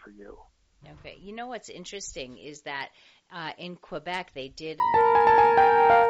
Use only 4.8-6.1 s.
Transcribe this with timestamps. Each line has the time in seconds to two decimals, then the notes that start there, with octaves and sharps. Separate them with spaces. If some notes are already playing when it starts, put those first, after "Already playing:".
Already playing: A#5 B5
4.94 A#4 A5
5.15 G#5
5.27 A5
5.38 G#5
5.57 G5
5.90 F5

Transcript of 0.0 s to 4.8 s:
for you. Okay. You know what's interesting is that uh, in Quebec they did